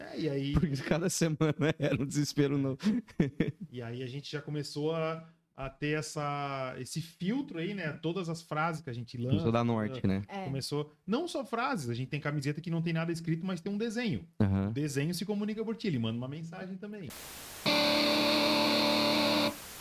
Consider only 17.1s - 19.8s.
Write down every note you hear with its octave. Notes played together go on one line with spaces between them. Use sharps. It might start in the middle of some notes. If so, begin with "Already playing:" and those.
A2 D4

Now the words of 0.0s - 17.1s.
É, e aí, Porque cada semana era um desespero novo. e aí a gente já começou a, a ter essa, esse filtro aí, né? Todas as frases que a gente lança. Começou da norte, né? É. Começou, não só frases, a gente tem camiseta que não tem nada escrito, mas tem um desenho. O Aham. desenho se comunica por ti, ele manda uma mensagem também.